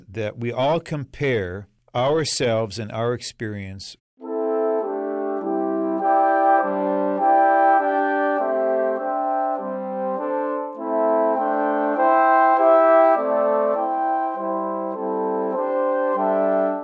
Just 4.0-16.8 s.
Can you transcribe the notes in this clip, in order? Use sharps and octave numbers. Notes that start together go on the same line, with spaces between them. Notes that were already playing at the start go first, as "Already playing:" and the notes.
C4 E4 A4 E5
A3 D4 G4
G3 C4 E4 G4
E4 G4 D5 G5
G3 D4 C5
E4 G4 D5 G5
D4 G4 D5 G5
A3 C4 G4 C5 E5
D4 C5 E5 G5
G3 C4 G4 C5
D4 A4 C5
A3 C4 E4 A4 E5
A3 D4 C5 G5
E4 C5 E5 G5
E4 G4 E5 G5
A3 C4 A4 D5
E4 C5 G5
G3 E4 C5 G5
G3 C4 E4 A4
D4 G4 C5
G3 D4 A4 E5 G5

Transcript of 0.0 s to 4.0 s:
that we all compare ourselves and our experience